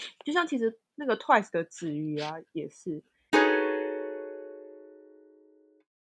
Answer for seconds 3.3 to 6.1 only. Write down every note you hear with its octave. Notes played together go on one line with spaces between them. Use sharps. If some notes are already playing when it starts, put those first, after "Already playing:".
D#4 F#4 G#4 A4 B4 C#5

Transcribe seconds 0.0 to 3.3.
就像其实那个 Twice 的子瑜啊，也是